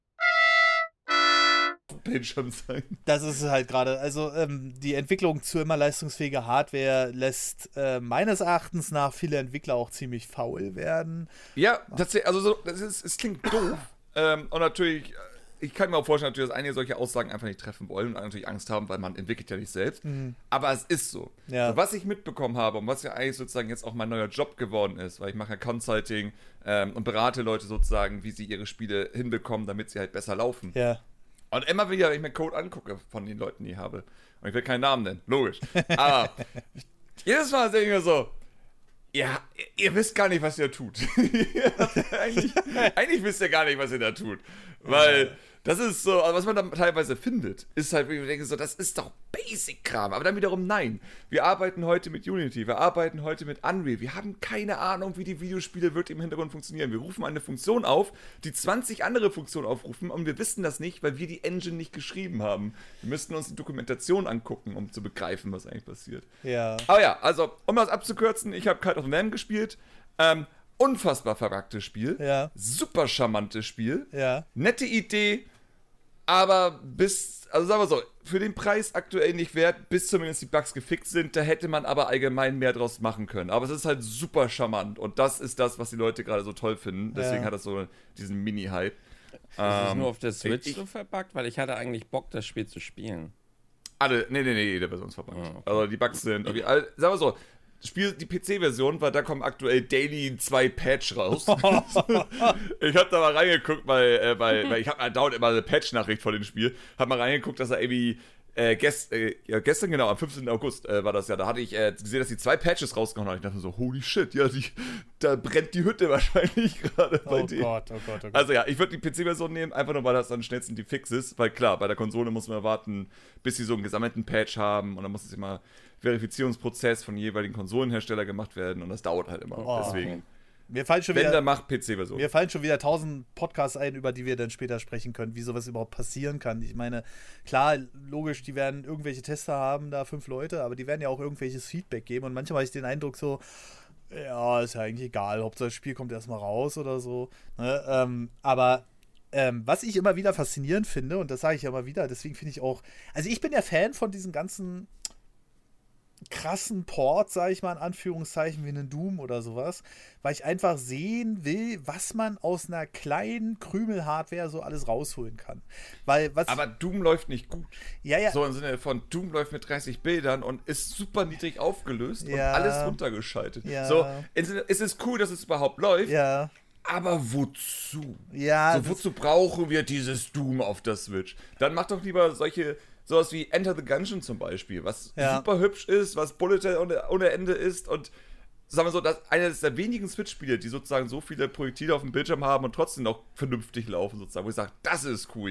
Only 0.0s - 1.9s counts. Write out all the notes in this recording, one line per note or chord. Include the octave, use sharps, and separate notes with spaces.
E5 F5
D4 F4 B4 E5